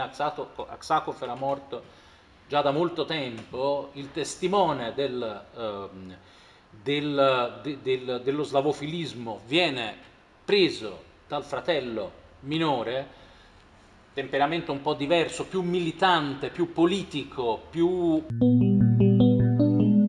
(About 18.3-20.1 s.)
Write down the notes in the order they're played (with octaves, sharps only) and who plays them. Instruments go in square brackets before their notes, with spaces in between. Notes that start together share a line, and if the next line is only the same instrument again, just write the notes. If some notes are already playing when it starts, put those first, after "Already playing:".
Already playing: [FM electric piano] A#2
B3
G3
A#2
G3
B3
A#2
D4
G#3